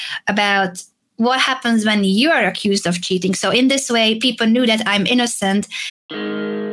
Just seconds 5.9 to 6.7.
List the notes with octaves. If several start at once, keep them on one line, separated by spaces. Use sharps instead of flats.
D#3 G#3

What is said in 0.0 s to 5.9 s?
about what happens when you are accused of cheating. So in this way, people knew that I'm innocent